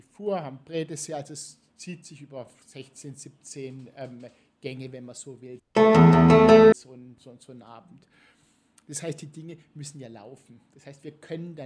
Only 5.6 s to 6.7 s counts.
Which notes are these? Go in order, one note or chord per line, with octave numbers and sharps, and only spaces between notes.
A3
E2
E2
A3
A3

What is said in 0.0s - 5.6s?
Four, haben Bredessé, also es zieht sich über 16, 17 ähm, Gänge, wenn man so will,